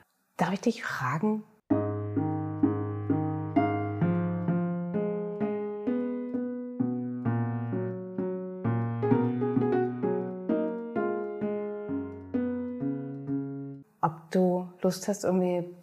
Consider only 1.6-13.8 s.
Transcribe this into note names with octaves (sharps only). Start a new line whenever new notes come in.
G#2 D#5
D#3
G#2
D#3
G#2 F5
F3
F3
G#3
G#3 D#5
B3
B3
B2
A#2
F#3
F#3
A#2
G#4
B2 A#4
G#4
B2 G#4
F#4
F#3 G#4
A#3 D#4
G#3 F4
G#3
F#2
B3
C#3
C#3